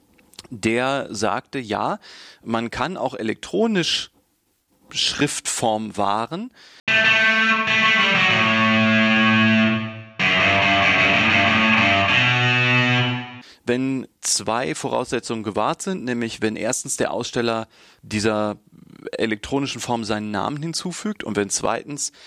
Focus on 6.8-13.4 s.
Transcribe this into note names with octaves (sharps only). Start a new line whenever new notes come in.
A3
A3
A3
A3
G3
F#3
A2
F#2
G2
G2
F#2
G2
A2
G2
A2
G2
B2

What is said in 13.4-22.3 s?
wenn zwei Voraussetzungen gewahrt sind, nämlich wenn erstens der Aussteller dieser elektronischen Form seinen Namen hinzufügt und wenn zweitens